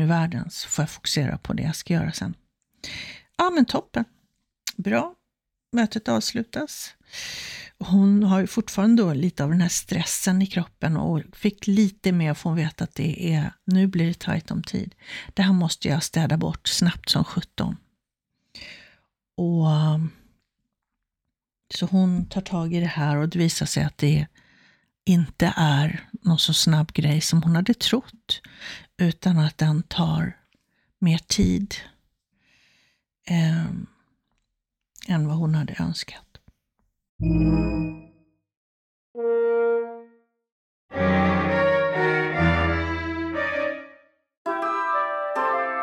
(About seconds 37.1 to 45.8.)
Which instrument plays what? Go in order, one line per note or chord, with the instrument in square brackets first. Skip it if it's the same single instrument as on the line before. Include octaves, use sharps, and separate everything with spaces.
[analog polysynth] A#1 G#2 E3 D#4 D#7
[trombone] A#3
[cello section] F2 D#3 F#3 C#4 G4
A#4 C#5
D#3 F#4 A#4
E2 E3 G3 B3 D5 F5
E4
C#4 D#4 D5 D#5
[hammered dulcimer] E4 [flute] G4
[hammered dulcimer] G4 [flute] E6
[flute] D5
[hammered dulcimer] C4 G4 A4 [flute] C6
[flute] F5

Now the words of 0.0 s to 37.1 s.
ur världen, så får jag fokusera på det jag ska göra sen. Ja, men toppen. Bra. Mötet avslutas. Hon har ju fortfarande då lite av den här stressen i kroppen och fick lite mer för hon vet att det är, nu blir det tajt om tid. Det här måste jag städa bort snabbt som sjutton. Och så hon tar tag i det här och det visar sig att det är inte är någon så snabb grej som hon hade trott, utan att den tar mer tid eh, än vad hon hade önskat.